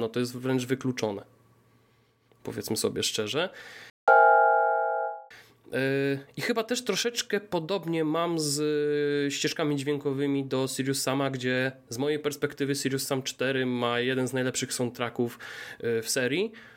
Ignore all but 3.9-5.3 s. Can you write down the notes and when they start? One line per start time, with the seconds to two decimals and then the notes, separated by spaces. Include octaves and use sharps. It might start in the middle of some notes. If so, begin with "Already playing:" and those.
4.08 A#4 C5 E5 G5 G#5 F6